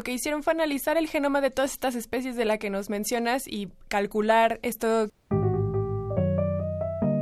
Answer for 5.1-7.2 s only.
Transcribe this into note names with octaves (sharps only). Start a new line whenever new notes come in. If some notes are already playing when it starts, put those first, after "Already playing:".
A1 G#2 D#3 G#3 G4
F#4
G4
G4
D5
F#2 D#3 F#3 C#5
D5
D#5
E5
D3 G3 A#3 D#5